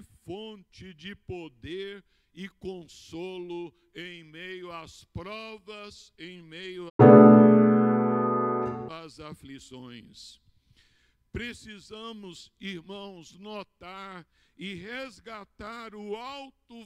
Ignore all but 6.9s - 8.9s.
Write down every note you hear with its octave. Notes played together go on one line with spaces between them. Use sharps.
B2 A3 B3 D4 G#4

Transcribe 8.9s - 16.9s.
às aflições. Precisamos, irmãos, notar e resgatar o alto